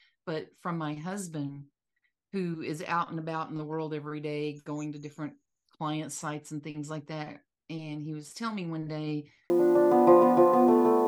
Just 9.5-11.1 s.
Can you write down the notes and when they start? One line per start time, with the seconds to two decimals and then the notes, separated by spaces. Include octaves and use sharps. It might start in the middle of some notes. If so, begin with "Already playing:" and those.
Already playing: F3 B3
9.59 D4
9.75 D4
9.91 B3
10.07 F3
10.22 B3
10.37 F3
10.53 B3
10.68 A3
10.85 A3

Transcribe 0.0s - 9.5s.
but from my husband who is out and about in the world every day, going to different client sites and things like that. And he was telling me one day